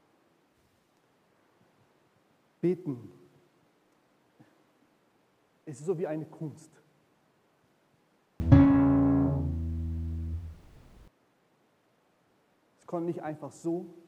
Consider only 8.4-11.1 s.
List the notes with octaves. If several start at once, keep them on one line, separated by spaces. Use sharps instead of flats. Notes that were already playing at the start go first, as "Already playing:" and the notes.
Already playing: E2
C#3 C#4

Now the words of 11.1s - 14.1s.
Es kommt nicht einfach so,